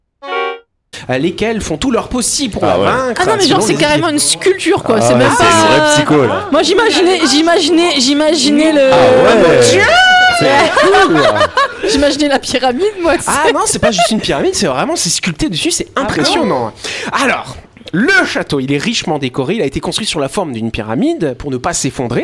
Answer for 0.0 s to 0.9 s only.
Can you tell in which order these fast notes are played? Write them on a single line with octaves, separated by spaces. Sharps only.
C#4 F#4 A#4 G4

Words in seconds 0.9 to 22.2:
euh, lesquels font tout leur possible pour Ah la ouais. vaincre. Ah non, mais genre, selon c'est carrément une sculpture quoi. Ah c'est ouais, même c'est pas. une vraie psycho là. Moi, j'imaginais, j'imaginais, j'imaginais le. Ah ouais J'imaginais la pyramide, moi. Ah non, c'est pas juste une pyramide, c'est vraiment c'est sculpté dessus, c'est impressionnant. Alors. Le château, il est richement décoré. Il a été construit sur la forme d'une pyramide pour ne pas s'effondrer.